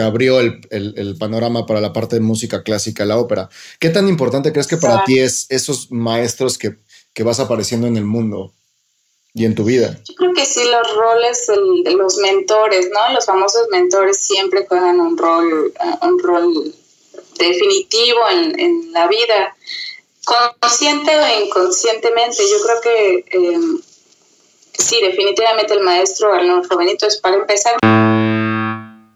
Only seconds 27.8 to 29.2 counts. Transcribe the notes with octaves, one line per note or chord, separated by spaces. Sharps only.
A2